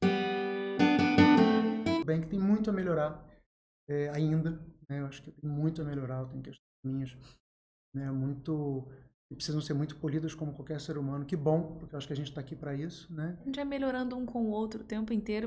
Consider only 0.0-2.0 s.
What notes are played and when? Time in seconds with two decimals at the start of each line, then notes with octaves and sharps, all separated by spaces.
0.02 G3 B3
0.79 B3 D4
0.99 B3 D4
1.18 B3 D4
1.37 A3 C4
1.86 E4